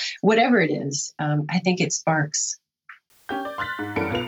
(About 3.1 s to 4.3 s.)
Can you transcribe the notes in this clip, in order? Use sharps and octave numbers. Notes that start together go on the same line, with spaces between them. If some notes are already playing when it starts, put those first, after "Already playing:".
C#4 G4 G6
D5
C6 F6 F#6 A6 B6
G#2
F#2 E3 G3 A4 C#7 D7
B1 F4 B4 F7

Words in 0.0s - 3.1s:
whatever it is um, i think it sparks